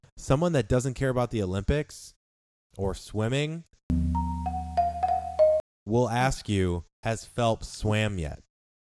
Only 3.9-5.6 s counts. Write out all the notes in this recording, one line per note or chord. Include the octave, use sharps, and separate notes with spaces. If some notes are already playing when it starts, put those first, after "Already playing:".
Already playing: D#2 D3 F3 B3
A#5
F#5
F5
F#5
F5
D#5